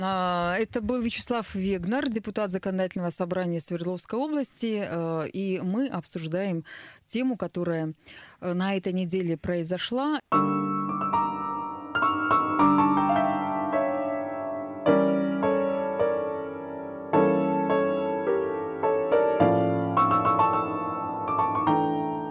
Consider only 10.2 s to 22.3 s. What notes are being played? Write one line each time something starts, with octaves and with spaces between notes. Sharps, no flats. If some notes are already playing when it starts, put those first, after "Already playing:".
D3 G3 A#3 C#6 E6
D6
E6
A#5 D6
F6
C#6 E6
C#6 E6
D3 G3 D4 A#5 D6
A5 C#6
G5 A#5
F5
E5 G5
C#5 E5
E3 G3 C#4 A#4 D5
A4 C#5
A#4 D5
E3 G3 A#3 C#4 A4 C#5
A4 C#5
G4 A#4
A4 C#5
A#4 D5
A2 F3 A#3 C#4 D5 F5
C#6 E6
C#6 E6
C#6 E6
A5 C#6
C#6 E6
D6
A5 C#6
C#6
E3 A3 D4 G5 A#5